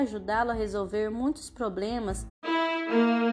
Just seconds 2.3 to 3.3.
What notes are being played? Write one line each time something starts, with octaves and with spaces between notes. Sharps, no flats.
E4
A#3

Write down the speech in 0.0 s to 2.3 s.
ajudá-lo a resolver muitos problemas